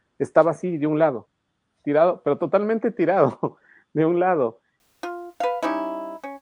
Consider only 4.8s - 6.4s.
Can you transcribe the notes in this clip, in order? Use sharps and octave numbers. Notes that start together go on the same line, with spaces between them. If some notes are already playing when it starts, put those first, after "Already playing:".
F4
B4 F5
G3 C#4 D#4 E4
C#4